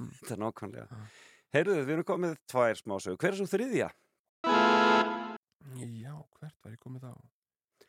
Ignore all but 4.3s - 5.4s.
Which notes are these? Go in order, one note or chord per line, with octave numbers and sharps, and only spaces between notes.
A3 B3 E4 F4 G#4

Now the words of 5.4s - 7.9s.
já, hvert var ég komið þá?